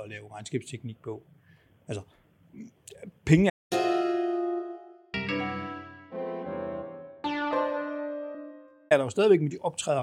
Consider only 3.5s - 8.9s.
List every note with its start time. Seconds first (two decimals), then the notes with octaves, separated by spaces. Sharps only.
3.72 F4 F#4 G#4 D#5 E5
5.14 F#2 C3 G3 A#4 E5
5.29 D4 E4 B4 C#5
5.40 F#5
6.11 F3 G#3 A3 B3 C4
6.43 E2 G2 C3 C4 C#5
7.24 D4 A5
7.51 C5 D#5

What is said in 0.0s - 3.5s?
at lave regnskabsteknik på. Altså, penge